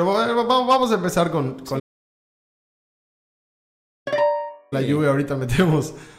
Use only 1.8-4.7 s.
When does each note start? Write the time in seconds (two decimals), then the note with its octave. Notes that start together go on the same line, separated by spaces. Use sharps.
4.07 C#5
4.12 D5
4.18 A#5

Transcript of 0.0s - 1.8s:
vamos a empezar con, con sí.